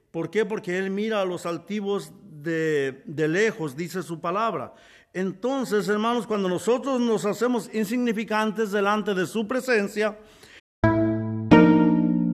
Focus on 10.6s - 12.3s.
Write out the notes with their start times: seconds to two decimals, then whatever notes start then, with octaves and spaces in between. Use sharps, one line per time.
10.84 A2 E4
11.51 F3 A#3 D4 D#4 A#4